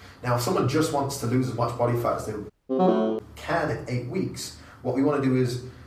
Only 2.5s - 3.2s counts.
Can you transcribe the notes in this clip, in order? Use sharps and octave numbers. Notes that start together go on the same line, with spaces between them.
C3
F#3
A2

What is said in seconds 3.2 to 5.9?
can in eight weeks, what we want to do is